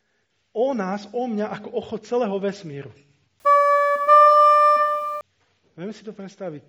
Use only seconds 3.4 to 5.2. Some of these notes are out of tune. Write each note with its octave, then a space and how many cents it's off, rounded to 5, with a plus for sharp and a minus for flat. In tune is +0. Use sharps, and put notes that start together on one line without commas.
D5 -40
D5 +20